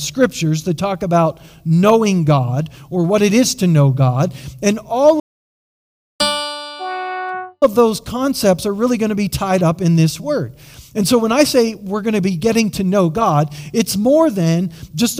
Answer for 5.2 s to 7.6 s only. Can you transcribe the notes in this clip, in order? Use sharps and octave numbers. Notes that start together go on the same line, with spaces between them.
D4
F#4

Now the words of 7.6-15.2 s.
of those concepts are really going to be tied up in this word. And so when I say we're going to be getting to know God, it's more than just